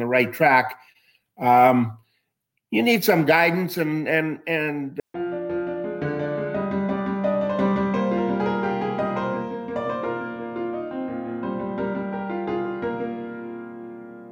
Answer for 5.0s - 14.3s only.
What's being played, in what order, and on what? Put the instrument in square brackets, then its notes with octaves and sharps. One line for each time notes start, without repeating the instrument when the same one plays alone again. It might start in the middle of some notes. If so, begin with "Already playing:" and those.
[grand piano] F3 [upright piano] F5
[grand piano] D4
F3
D4
G#3
D3
D4
G#3
[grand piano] G3 [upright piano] D#5
[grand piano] G3
[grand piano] G3 [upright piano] D5
[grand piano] G3
[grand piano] D4 [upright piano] D#5
[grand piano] D4
[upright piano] C5
[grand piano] G3 [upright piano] D5
[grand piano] G3
[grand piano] A#3 [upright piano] C5
[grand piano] F4
[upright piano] A#4
[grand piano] G3
[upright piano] G#4
[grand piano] A#4
[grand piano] F4 [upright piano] G4
[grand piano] A#3 [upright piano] G#4
[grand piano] G3 [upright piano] D#5
[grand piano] A#4 [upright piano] C5
[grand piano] A#3
A#3
A#3
[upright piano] D5
[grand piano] A#3 [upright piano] C5
[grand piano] F4 [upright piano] A#4
[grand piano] A#3
A#3
F4
D#4
C4
A#2
A#2
[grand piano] G3 [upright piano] C5
[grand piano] G3
[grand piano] G3 [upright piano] A#4
[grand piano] G3
[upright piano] G4 [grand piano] A#4
[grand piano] F4
[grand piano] F4 [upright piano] G#4
[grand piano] F4
[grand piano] A#3 [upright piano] A#4
[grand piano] A#3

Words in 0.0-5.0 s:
the right track. Um, you need some guidance, and and and